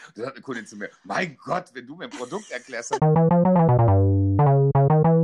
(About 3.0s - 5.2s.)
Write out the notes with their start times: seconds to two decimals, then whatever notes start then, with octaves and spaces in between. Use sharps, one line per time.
3.02 D#3
3.16 E3
3.31 F3
3.45 F#3
3.56 F3
3.59 E3
3.69 B2
3.79 A#2
3.88 G2
4.39 D3
4.46 C#3
4.75 C#3
4.90 D#3
5.04 E3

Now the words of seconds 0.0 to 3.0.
Da sagt eine Kundin zu mir, mein Gott, wenn du mir ein Produkt erklärst, dann